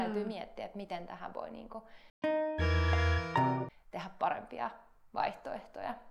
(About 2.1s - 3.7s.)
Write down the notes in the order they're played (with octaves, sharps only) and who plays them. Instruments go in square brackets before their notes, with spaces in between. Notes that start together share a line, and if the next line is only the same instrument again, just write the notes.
[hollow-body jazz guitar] D#4
[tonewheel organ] E2 G#6 [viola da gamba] E3 A#4
[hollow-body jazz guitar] F5
[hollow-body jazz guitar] C3 A#5 [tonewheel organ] F#4 D5